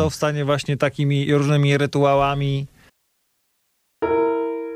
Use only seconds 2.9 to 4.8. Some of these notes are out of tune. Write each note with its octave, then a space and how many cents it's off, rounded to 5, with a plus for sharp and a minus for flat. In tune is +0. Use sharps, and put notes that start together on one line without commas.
E4 +0 A#4 -15